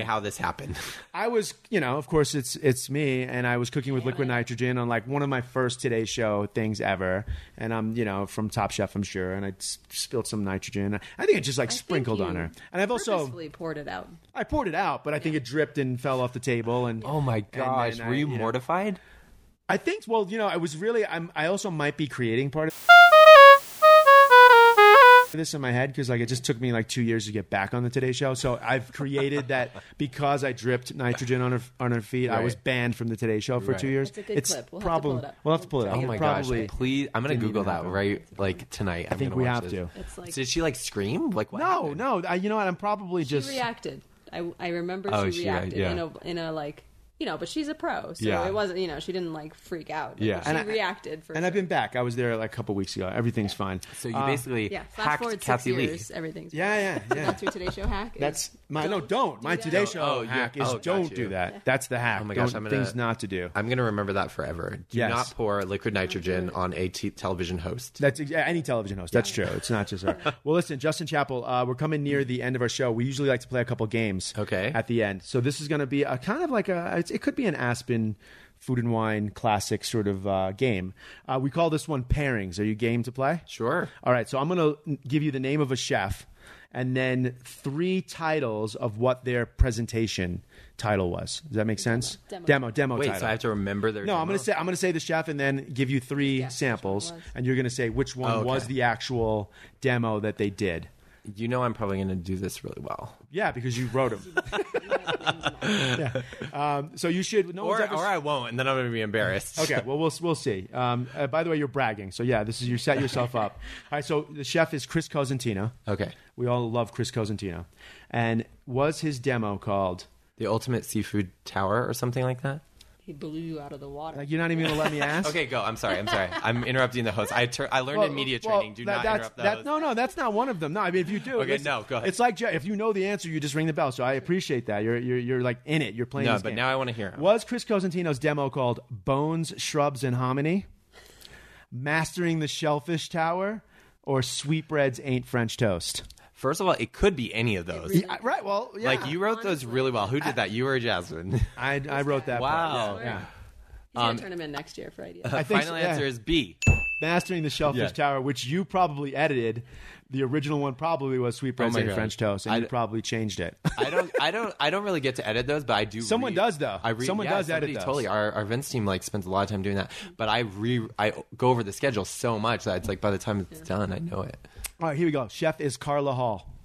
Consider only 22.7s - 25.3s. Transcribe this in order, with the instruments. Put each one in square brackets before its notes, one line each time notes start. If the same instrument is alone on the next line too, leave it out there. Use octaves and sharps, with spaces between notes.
[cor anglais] F5
D#5
D#5
C#5
D#5
C#5
B4
B4
A#4
G#4
C#5
B4